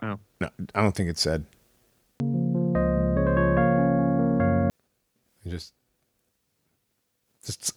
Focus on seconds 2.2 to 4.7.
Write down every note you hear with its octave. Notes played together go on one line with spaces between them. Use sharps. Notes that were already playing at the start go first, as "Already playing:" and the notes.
Already playing: C#3 A#3
F3
F3
C#2 C5 D#5
C#2
C#3 C#5
C5
F3 C#5
A#3 C#5 F5
C#4
C#4
A#3
F#2 C#5 F5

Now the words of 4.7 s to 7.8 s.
It just just